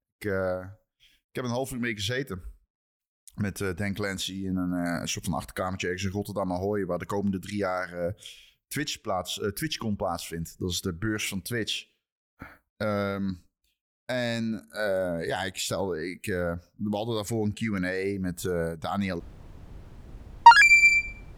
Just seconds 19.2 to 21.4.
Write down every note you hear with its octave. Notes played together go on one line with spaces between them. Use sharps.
A#5
F6
G#6
D7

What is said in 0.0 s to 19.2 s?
Ik, eh, ik heb een half uur mee gezeten. Met eh, Dan Clancy in een, eh, een soort van achterkamertje ergens in Rotterdam Ahoy... waar de komende drie jaar Twitch plaats, TwitchCon plaatsvindt. Dat is de beurs van Twitch. Ehm, en eh, ja, ik stelde, ik, eh, we hadden daarvoor een Q&A met eh, Daniel